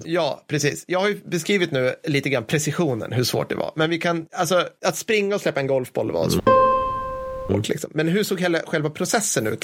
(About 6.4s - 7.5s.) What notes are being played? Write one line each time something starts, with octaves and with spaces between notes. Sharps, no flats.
C5